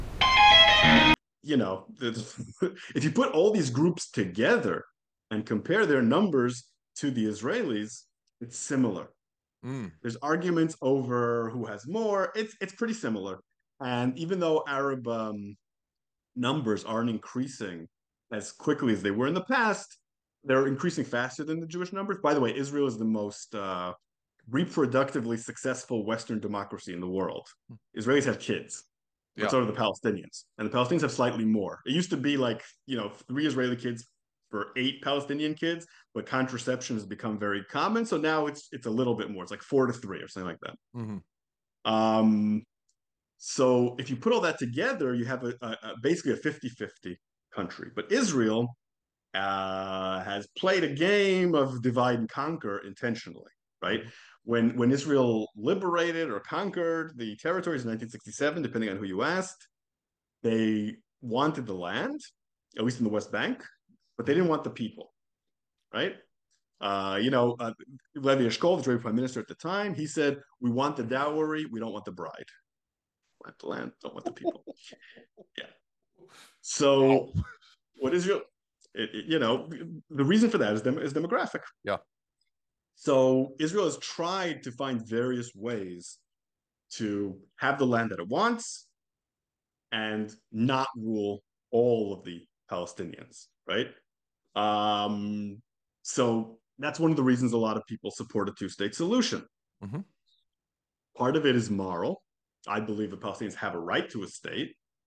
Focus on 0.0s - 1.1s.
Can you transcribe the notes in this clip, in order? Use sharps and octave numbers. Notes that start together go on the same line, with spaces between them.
C6
G#5
E5
D#5
D#2
D#4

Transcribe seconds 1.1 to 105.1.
you know, if you put all these groups together and compare their numbers to the Israelis, it's similar. Mm. There's arguments over who has more. It's it's pretty similar. And even though Arab um, numbers aren't increasing as quickly as they were in the past. They're increasing faster than the Jewish numbers. By the way, Israel is the most uh, reproductively successful Western democracy in the world. Israelis have kids, but yeah. so do the Palestinians, and the Palestinians have slightly more. It used to be like you know three Israeli kids for eight Palestinian kids, but contraception has become very common. So now it's it's a little bit more. It's like four to three or something like that. Mm-hmm. Um, so if you put all that together, you have a, a, a basically a 50-50 country. But Israel uh, has played a game of divide and conquer intentionally, right? when when Israel liberated or conquered the territories in 1967, depending on who you asked, they wanted the land, at least in the West Bank, but they didn't want the people, right? Uh, you know, uh, Levi Eshkol, the Israeli prime minister at the time, he said, "We want the dowry, we don't want the bride. Want the land, don't want the people." yeah. So, what is Israel? It, it, you know, the reason for that is dem- is demographic. Yeah. So Israel has tried to find various ways to have the land that it wants and not rule all of the Palestinians, right? Um, so that's one of the reasons a lot of people support a two-state solution. Mm-hmm. Part of it is moral. I believe the Palestinians have a right to a state,